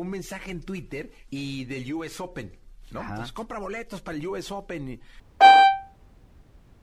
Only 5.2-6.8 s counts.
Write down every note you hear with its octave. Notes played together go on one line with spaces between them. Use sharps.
G5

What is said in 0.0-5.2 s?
un mensaje en Twitter y del US Open, ¿no? Ajá. Entonces compra boletos para el US Open,